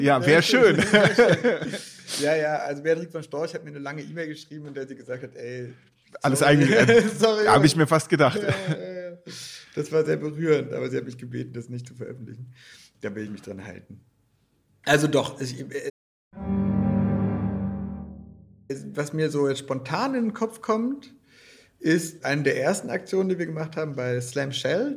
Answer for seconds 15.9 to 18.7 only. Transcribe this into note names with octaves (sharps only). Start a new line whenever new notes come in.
D#2 G#2 D3 F#3 G3